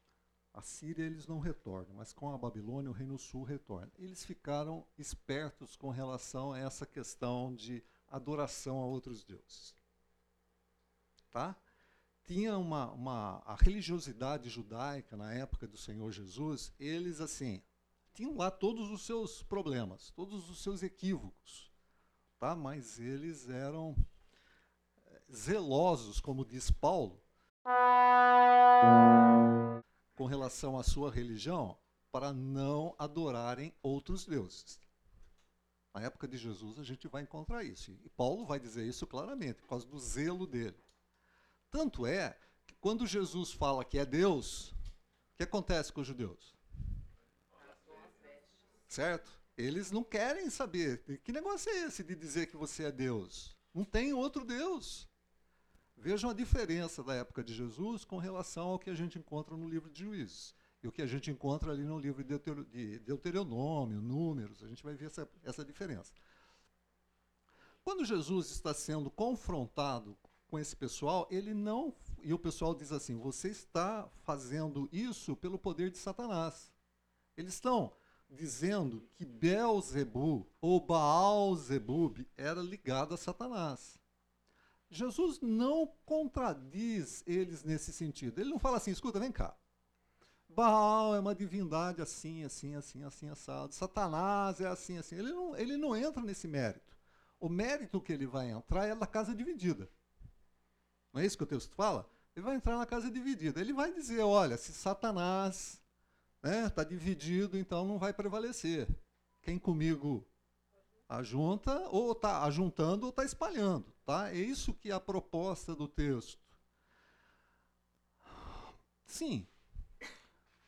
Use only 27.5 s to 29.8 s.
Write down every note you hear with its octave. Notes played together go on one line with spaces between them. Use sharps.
B3
A#2